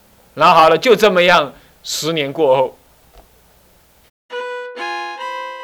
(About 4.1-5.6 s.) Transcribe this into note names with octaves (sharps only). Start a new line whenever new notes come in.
B4
F4 G#5
C5 B5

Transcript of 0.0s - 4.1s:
然后好了，就这么样，十年过后，